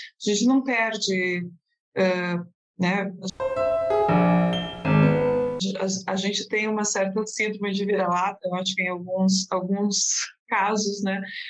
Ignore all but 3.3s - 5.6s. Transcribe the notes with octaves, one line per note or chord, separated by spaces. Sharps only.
C5
E5
G#4
A#1
G7
G#1
B3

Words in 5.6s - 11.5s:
A, a, a, gente tem uma certa síndrome de vira-lata, eu acho que em alguns, alguns casos, né?